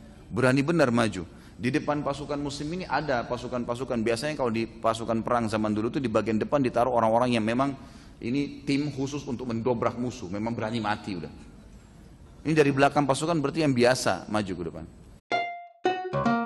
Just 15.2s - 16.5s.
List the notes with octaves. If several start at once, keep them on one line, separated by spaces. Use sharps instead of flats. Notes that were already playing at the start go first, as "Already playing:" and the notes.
F5
F#4
C#2
A#3